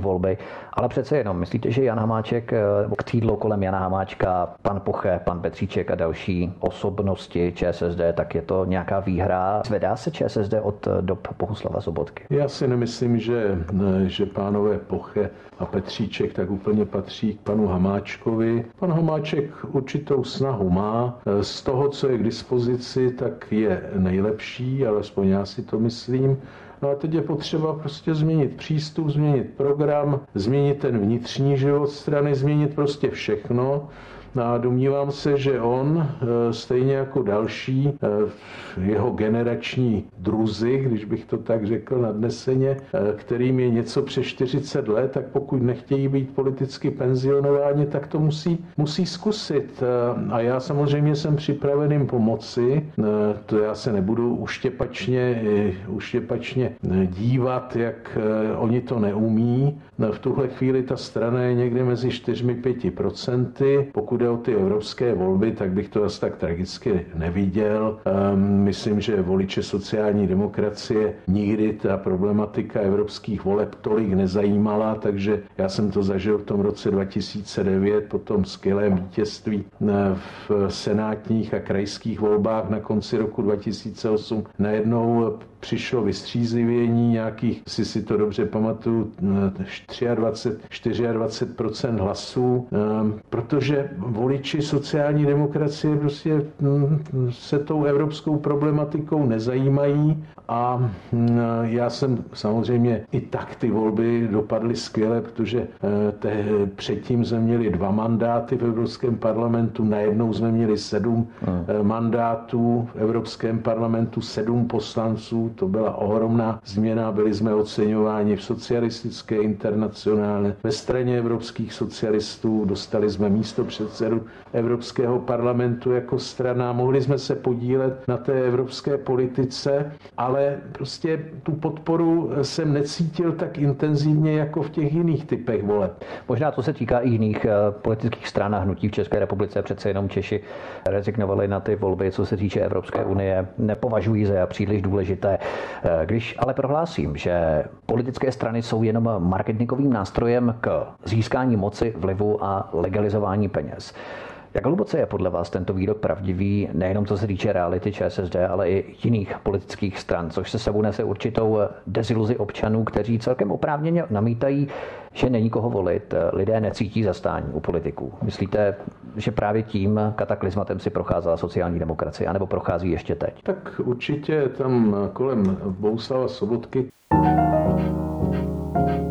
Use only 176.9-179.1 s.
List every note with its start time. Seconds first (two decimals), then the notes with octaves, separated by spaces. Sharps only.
177.11 D#2 D#3 F#3 A5
177.25 F#5
177.38 F5
177.53 D#5
177.66 D#2 D#3 F#3
178.20 D#2 C#3 F#3
178.75 D#2 C#3 F3 F5